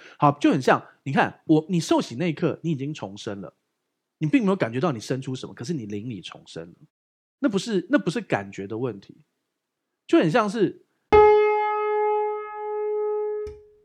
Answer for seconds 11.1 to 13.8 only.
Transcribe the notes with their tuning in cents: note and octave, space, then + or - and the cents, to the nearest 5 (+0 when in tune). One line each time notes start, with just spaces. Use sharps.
G#4 +25